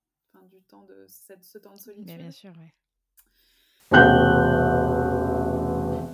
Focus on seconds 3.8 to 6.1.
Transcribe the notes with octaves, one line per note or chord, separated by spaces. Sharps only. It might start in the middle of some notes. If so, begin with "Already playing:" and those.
E1 A1 C3 G5 F#6 G6